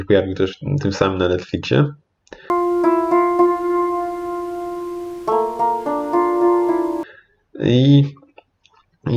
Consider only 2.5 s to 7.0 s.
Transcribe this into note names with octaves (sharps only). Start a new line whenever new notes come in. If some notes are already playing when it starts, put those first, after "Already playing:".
Already playing: F4
E4
F4
F4
A3 A#3
A#3
D4
F4
F4
E4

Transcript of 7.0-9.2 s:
I, i